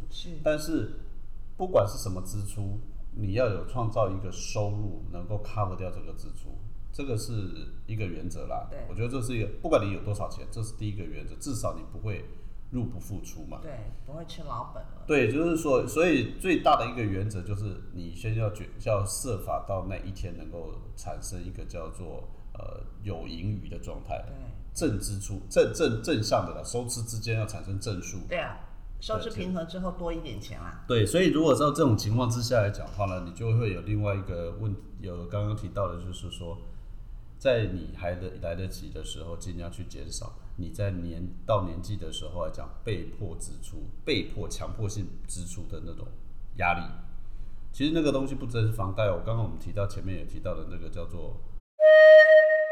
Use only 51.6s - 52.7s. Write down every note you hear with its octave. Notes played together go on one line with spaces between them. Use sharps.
D#5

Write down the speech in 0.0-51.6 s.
是，但是不管是什么支出，你要有创造一个收入能够 cover 掉这个支出，这个是一个原则啦。对，我觉得这是一个，不管你有多少钱，这是第一个原则，至少你不会。入不敷出嘛？对，不会吃老本了。对，就是说，所以最大的一个原则就是，你先要决，要设法到那一天能够产生一个叫做呃有盈余的状态。对，正支出正正正向的了，收支之间要产生正数。对啊，收支平衡之后多一点钱啦。对，所以如果照这种情况之下来讲话呢，你就会有另外一个问，有刚刚提到的就是说。在你还得来得及的时候，尽量去减少你在年到年纪的时候来讲被迫支出、被迫强迫性支出的那种压力。其实那个东西不只是房贷，我刚刚我们提到前面也提到的那个叫做